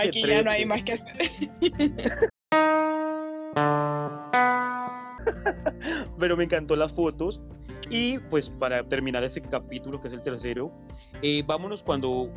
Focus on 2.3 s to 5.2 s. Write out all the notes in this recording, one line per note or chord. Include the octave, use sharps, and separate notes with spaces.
D#4
D3
B3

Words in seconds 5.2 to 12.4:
Pero me encantó las fotos. Y pues para terminar ese capítulo, que es el tercero, eh, vámonos cuando